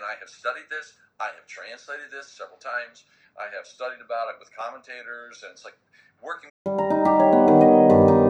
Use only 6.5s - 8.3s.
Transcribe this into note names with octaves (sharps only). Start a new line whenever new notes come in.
G3
A#5
D#4
G4
C#5
B3
D#3
D#5
G2
D#4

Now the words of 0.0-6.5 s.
I have studied this, I have translated this several times. I have studied about it with commentators, and it's like working